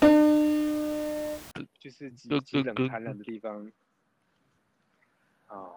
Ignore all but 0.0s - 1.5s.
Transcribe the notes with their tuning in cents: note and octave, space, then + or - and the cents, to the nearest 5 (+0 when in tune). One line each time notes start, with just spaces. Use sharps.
D4 +45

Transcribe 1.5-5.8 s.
就是极极冷寒冷的地方。啊。